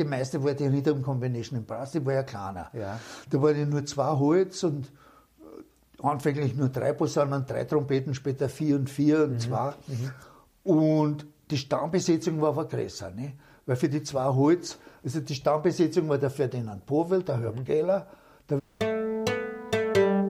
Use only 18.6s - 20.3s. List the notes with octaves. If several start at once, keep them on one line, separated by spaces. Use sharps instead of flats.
A3
B3
A3
G3